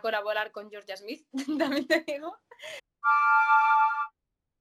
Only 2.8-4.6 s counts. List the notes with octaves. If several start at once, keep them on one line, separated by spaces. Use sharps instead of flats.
A5 D6 F6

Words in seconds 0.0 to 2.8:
colaborar con Georgia Smith, también te digo.